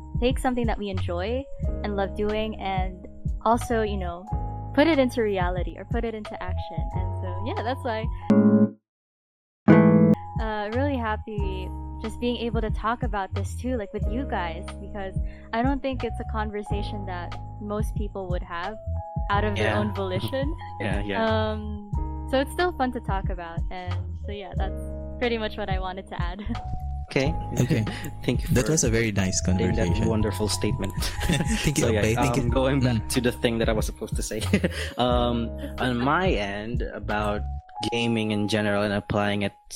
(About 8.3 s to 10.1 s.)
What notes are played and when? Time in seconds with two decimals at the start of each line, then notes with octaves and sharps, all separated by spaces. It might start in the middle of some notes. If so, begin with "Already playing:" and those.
Already playing: A2 G#3 C#4
9.68 G#2 E3 A3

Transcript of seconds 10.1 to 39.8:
uh, really happy just being able to talk about this too, like with you guys, because I don't think it's a conversation that most people would have out of their own volition. yeah yeah Um, so it's still fun to talk about, and so yeah, that's pretty much what I wanted to add. okay Okay. thank you That was a very nice adding that wonderful statement Thank you, so yeah, Opay. Thank um, you. going back Mm. to the thing that I was supposed to say. um, on my end, about gaming in general and applying it